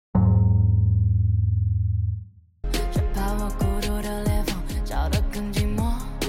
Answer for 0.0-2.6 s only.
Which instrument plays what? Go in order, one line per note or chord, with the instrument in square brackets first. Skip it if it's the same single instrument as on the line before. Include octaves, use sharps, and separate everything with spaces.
[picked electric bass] E2 G#2 F#3